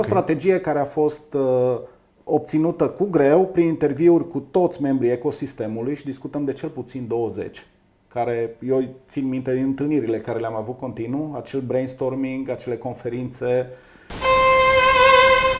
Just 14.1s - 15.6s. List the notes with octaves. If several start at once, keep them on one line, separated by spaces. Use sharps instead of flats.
C5